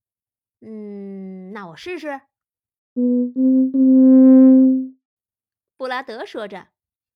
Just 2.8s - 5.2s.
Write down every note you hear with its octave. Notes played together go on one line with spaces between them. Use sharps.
B3
C4
C4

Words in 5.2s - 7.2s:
布拉德说着，